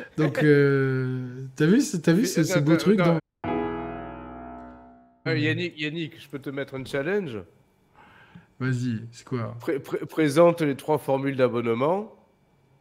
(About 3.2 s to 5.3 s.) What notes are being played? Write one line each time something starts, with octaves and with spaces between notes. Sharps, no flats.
B1 E3 G#4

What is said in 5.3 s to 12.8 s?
Euh, Yannick, Yannick, je peux te mettre un challenge? Vas-y, c'est quoi? Présente les trois formules d'abonnement